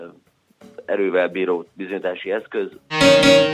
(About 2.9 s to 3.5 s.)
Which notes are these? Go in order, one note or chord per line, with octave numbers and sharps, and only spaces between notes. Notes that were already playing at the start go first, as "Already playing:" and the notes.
Already playing: D#3
C#4
C#4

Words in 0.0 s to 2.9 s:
erővel bíró bizonyítási eszköz,